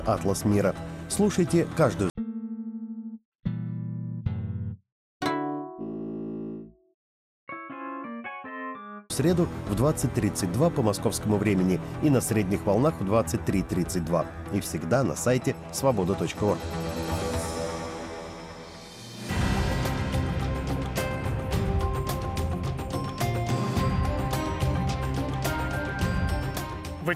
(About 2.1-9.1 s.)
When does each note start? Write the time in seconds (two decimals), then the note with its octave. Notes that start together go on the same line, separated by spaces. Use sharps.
2.17 A3 A#3
3.45 A#2 E3 G3
4.26 F#2 A2 C3 E3
5.22 D3 E4 F#4
5.79 A1
7.49 E4 C#5
7.70 C#4 E4 F4 C5 G#5
8.04 A#3 D5
8.24 F#4 C#5 G#5
8.44 C4 A4 D#5 A5 C6
8.75 G#3 D6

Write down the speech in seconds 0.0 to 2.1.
«Атлас мира». Слушайте каждую